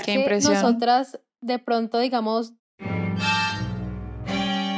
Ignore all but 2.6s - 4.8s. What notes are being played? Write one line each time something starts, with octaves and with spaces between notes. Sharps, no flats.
F2 G#2 B2 G3
A5 D6 E6 F6 G6 A#6
B1 G#2
G3 C#4 D5 G5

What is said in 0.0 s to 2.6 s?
Es Qué que impresión. nosotras, de pronto, digamos,